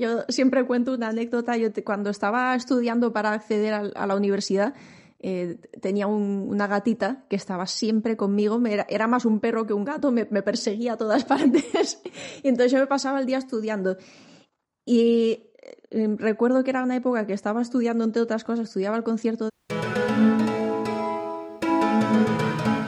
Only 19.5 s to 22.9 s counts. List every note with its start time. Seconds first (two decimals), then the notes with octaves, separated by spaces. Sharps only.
19.70 E3 G#3
19.82 F#3 A3
19.95 G#3 B3
20.08 A3 C#4
20.39 D#4
20.47 C#4 E4
20.85 E4 G#4
21.62 C#4 E4
21.81 A3 C#4
22.01 A3 C#4
22.13 G#3 B3
22.27 E3 G#3
22.39 D#3 F#3
22.59 D#4
22.65 A3 C#4